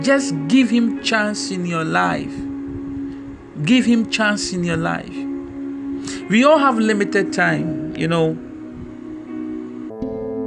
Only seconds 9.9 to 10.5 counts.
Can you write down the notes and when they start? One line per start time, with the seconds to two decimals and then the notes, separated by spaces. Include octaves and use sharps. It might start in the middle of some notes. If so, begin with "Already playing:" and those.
Already playing: A2
10.02 C4